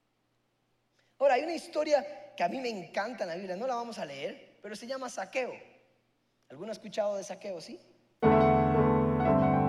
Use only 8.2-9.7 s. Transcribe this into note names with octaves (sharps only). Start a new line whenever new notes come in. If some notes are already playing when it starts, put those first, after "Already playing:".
E2 D3 A3 F#5
E5
F#5
E2 D3 A3
F#5
G2 D3 A3 C4 E5
F#5
G5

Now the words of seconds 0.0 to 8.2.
Ahora, hay una historia que a mí me encanta en la Biblia, no la vamos a leer, pero se llama Saqueo. ¿Alguno ha escuchado de Saqueo, sí?